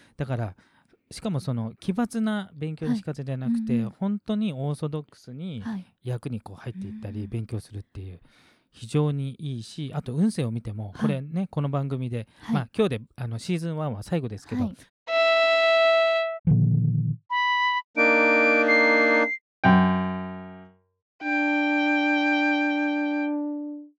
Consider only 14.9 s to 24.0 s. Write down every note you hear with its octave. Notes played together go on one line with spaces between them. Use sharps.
E5
A#2 D3 D#3 F3
B5
A#3 D4 D#4 D7
C7
F#2 G5
D4 G5